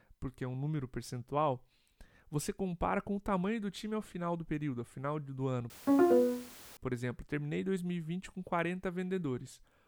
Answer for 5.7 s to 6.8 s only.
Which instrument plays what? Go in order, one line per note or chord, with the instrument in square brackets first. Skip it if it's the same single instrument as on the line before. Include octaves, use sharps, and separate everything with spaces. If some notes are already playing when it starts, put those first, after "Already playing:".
[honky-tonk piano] C#4
F4
B3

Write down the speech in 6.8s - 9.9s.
Por exemplo, terminei 2020 com 40 vendedores.